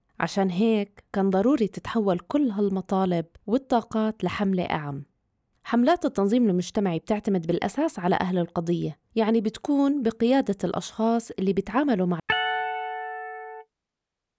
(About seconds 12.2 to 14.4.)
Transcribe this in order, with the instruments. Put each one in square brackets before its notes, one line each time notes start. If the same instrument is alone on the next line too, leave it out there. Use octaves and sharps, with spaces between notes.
[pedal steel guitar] A4 F#5